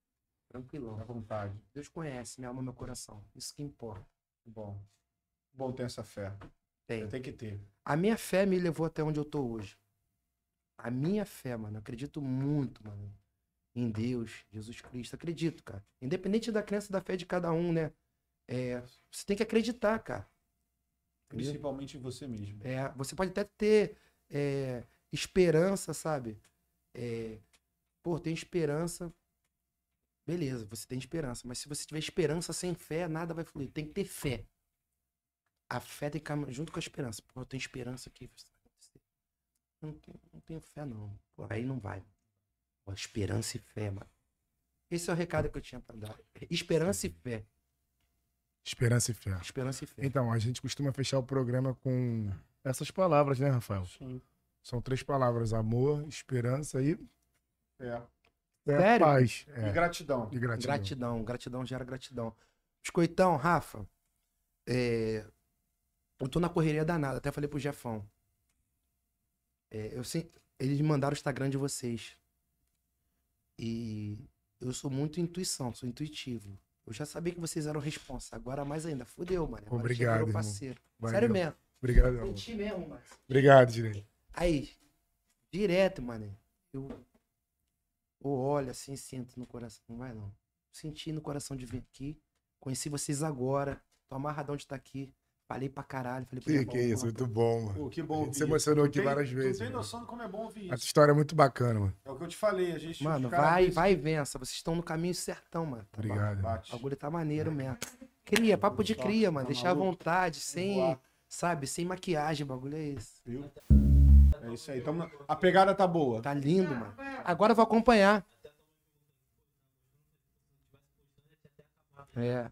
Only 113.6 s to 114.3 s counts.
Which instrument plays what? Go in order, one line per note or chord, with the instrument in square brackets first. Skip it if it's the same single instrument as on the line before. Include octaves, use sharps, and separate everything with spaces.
[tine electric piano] C#2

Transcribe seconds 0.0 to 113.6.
Tranquilão. À vontade. Deus conhece minha alma, meu coração. Isso que importa. Bom. Bom ter essa fé. Tem. Tem que ter. A minha fé me levou até onde eu tô hoje. A minha fé, mano. Eu acredito muito, mano. Em Deus, Jesus Cristo. Acredito, cara. Independente da crença da fé de cada um, né? É, você tem que acreditar, cara. Entendeu? Principalmente em você mesmo. É, você pode até ter é, esperança, sabe? É, pô, tem esperança. Beleza, você tem esperança. Mas se você tiver esperança sem fé, nada vai fluir. Tem que ter fé. A fé tem que caminhar junto com a esperança. Pô, eu tenho esperança aqui. isso vai acontecer. Eu Não tenho, não tenho fé, não. Pô, aí não vai. Pô, esperança e fé, mano. Esse é o recado que eu tinha pra dar. Esperança e fé. Esperança e fé. Esperança e fé. Então, a gente costuma fechar o programa com essas palavras, né, Rafael? Sim. São três palavras: amor, esperança e É. é, Sério? paz. E É, gratidão. e gratidão. Gratidão, gratidão gera gratidão. Biscoitão, Rafa, é, eu tô na correria danada, até falei pro Jefão. É, eu sei, eles me mandaram o Instagram de vocês. E eu sou muito intuição, sou intuitivo. Eu já sabia que vocês eram responsa, agora mais ainda. Fudeu, mano. Agora Obrigado, chegou o irmão. parceiro. Valeu. Sério mesmo. Obrigado, amor. Senti mesmo, mano. Obrigado, Direi. Aí, direto, mano. Eu, eu olho assim, sinto no coração. Não vai não. Senti no coração de vir aqui. Conheci vocês agora. Tô amarradão de estar aqui. Falei pra caralho. Falei pra Que, que isso, porra, muito bom, mano. Pô, que A bom se emocionou isso. aqui tem- várias vezes, Tu tem mano. noção de como é bom ouvir Essa isso. história é muito bacana, mano. É o que eu te falei. A gente. Mano, vai, vezes- vai e vença. Vocês estão no caminho certão, mano. Tá Obrigado. Bate. O bagulho tá maneiro mesmo. Cria, papo de cria, mano. Tá Deixar à vontade, sem, voar. sabe, sem maquiagem. O bagulho é esse. Viu?